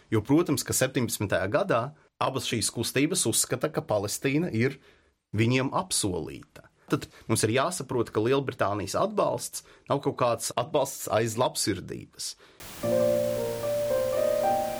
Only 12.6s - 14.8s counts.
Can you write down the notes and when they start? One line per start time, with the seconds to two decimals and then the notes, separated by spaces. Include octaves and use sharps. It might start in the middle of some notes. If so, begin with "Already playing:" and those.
12.83 A#2 F3 D5
12.92 C5
13.00 D5
13.36 A#4
13.63 D5
13.90 C5
14.13 D5
14.17 D#5
14.43 G5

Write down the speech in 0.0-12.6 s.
Jo, protams, ka 17. gadā abas šīs kustības uzskata, ka Palestīna ir viņiem apsolīta. Tad mums ir jāsaprot, ka Lielbritānijas atbalsts nav kaut kāds atbalsts aiz labsirdības,